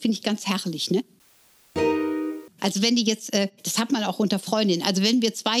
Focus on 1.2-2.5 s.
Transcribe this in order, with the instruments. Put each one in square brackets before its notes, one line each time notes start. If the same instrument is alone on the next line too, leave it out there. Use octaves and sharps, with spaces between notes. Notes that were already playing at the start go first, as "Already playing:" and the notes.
[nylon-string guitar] D#4 G4 A#4 B4 C#5 D#5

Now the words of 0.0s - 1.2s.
Finde ich ganz herrlich, ne?